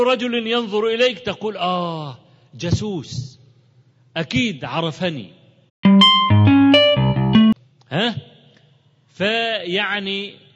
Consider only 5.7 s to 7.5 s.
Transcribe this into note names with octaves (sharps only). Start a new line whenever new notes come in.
G3
C6
G#2
C#4
D5
C2
C2
A3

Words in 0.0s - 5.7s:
رجل ينظر إليك تقول آه جاسوس أكيد عرفني.